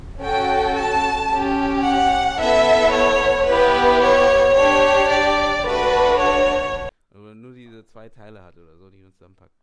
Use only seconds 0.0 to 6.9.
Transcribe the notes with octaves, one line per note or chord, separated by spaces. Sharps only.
C#4 F#4 A4 G5
A5
C#4 G4
F#5
B3 E4 A4 E5
C#5
B3 E4 G4 B4
C#5
D4 G4 C#5
D5
A3 D4 F#4 B4
C#5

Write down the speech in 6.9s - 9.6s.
Oder nur diese zwei Teile hat oder so, die man zusammenpackt.